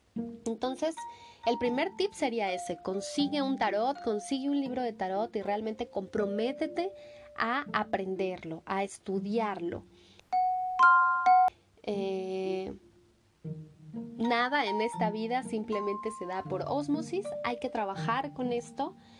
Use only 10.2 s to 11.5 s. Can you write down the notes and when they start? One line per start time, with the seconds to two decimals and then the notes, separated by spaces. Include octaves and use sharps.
10.33 F#5
10.79 C6 F6
11.26 F#5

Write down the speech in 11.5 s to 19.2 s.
Eh, nada en esta vida simplemente se da por osmosis, hay que trabajar con esto.